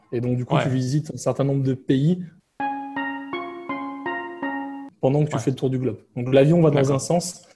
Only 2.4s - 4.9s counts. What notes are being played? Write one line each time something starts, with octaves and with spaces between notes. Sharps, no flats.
C#4 G#5
C#4 A#5
F4 C#6
C#4 C6
F4 A#5
C#4 A#5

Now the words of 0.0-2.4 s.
Et donc, du coup, tu visites un certain nombre de pays